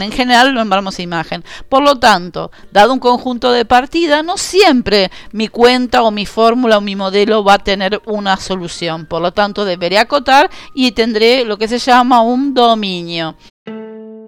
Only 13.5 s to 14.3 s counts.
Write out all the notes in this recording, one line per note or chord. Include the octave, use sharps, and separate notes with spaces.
A3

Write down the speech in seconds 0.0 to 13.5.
En general lo llamamos imagen. Por lo tanto, dado un conjunto de partida, no siempre mi cuenta o mi fórmula o mi modelo va a tener una solución. Por lo tanto, deberé acotar y tendré lo que se llama un dominio.